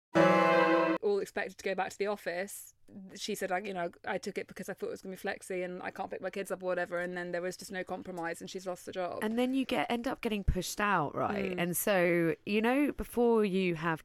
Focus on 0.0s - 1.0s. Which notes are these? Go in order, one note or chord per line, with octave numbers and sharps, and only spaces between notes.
E3 F#3 E4 B4 C5 D5 E5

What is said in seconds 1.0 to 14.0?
all expected to go back to the office, she said, I, you know, I took it because I thought it was going to be flexi and I can't pick my kids up or whatever. And then there was just no compromise and she's lost the job. And then you get end up getting pushed out, right? Mm. And so, you know, before you have